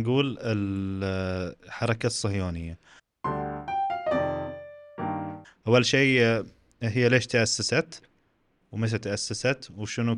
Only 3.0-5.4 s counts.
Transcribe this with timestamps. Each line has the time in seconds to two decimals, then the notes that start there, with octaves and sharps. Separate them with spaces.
3.24 D2 D3 G3 D4 C6
3.68 G5
3.90 F5
4.06 D#5
4.11 F2 C3 D#3 D5
4.98 G2 D#3 A#3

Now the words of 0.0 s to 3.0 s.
نقول الحركة الصهيونية.